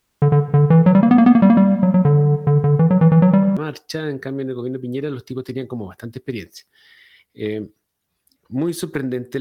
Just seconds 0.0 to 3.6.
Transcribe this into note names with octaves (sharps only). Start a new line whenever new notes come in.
D3
D3
D3
E3
F#3
G3
A#3
B3
A#3
B3
A#3
G3
A#3
G3
F#3
F#3
D3
D3
D3
E3
F#3
E3
E3
F#3
G3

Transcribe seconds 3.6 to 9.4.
marcha, en cambio en el gobierno Piñera los tipos tenían como bastante experiencia. Eh, muy sorprendentes